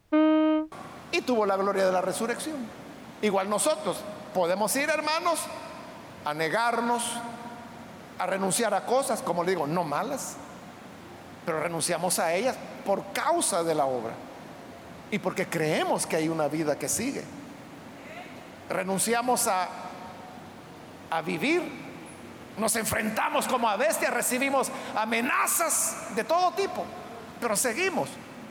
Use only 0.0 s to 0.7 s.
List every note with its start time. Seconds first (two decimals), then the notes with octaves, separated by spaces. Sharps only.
0.13 D#4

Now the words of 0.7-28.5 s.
y tuvo la gloria de la resurrección. Igual nosotros podemos ir, hermanos, a negarnos, a renunciar a cosas, como le digo, no malas, pero renunciamos a ellas por causa de la obra y porque creemos que hay una vida que sigue. Renunciamos a, a vivir, nos enfrentamos como a bestias, recibimos amenazas de todo tipo, pero seguimos.